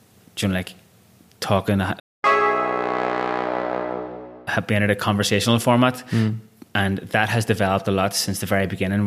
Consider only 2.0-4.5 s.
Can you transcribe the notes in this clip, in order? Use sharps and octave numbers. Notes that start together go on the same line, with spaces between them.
B1 G#4 C#5 E5